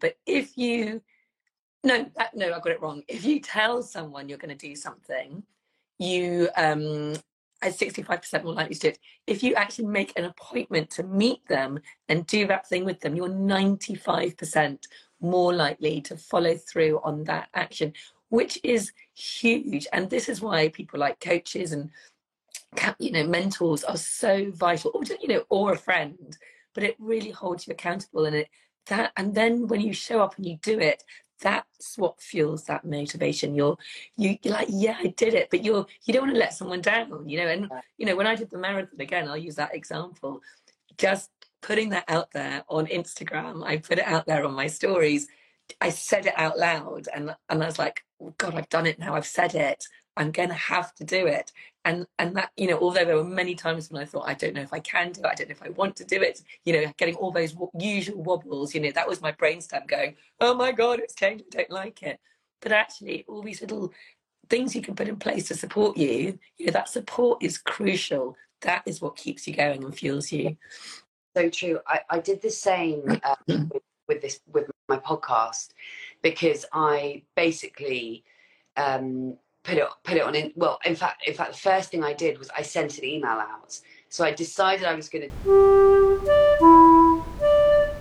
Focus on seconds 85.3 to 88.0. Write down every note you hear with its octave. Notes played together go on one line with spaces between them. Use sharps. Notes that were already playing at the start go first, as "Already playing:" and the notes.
G4
D5
E4
D5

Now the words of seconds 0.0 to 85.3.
But if you no, that, no, I got it wrong. If you tell someone you're going to do something, you um, are 65% more likely to do it. If you actually make an appointment to meet them and do that thing with them, you're 95% more likely to follow through on that action, which is huge. And this is why people like coaches and you know mentors are so vital, or you know, or a friend. But it really holds you accountable, and it that and then when you show up and you do it that's what fuels that motivation. You're you, you're like yeah i did it but you're you don't want to let someone down you know? And you know when i did the marathon again i'll use that example just putting that out there on instagram i put it out there on my stories i said it out loud and and i was like oh god i've done it now i've said it I'm going to have to do it. And and that you know, although there were many times when I thought I don't know if I can do it, I don't know if I want to do it. You know, getting all those w- usual wobbles. You know, that was my brainstem going, "Oh my god, it's changed. I don't like it." But actually, all these little things you can put in place to support you. You know, that support is crucial. That is what keeps you going and fuels you. So true. I, I did the same uh, with, with this with my podcast because I basically. Um, put it put it on in well in fact in fact the first thing i did was i sent an email out so i decided i was going to